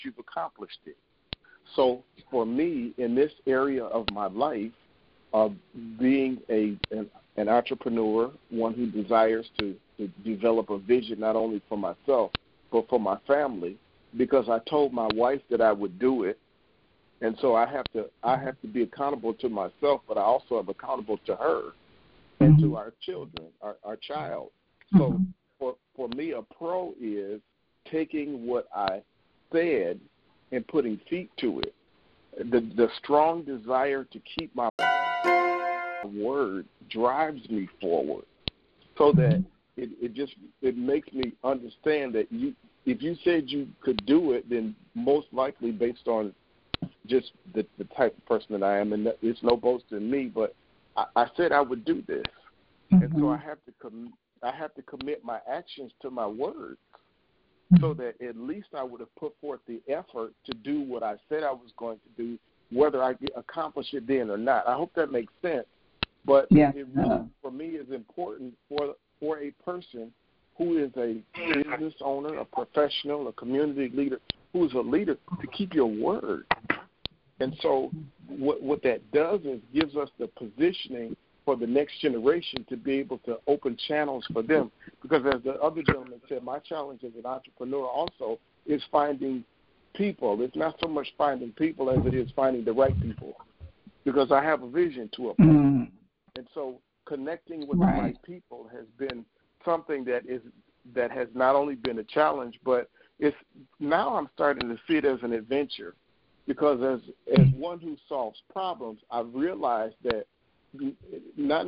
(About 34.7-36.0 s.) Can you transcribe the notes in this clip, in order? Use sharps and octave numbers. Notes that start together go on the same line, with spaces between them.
F5 F#5 B5
F4 C5 C6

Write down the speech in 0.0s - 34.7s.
you've accomplished it. So for me in this area of my life of being a an, an entrepreneur, one who desires to, to develop a vision not only for myself but for my family, because I told my wife that I would do it, and so I have to I have to be accountable to myself, but I also am accountable to her and Mm-hmm. to our children, our, our child. So Mhm. for for me, a pro is taking what I said and putting feet to it the the strong desire to keep my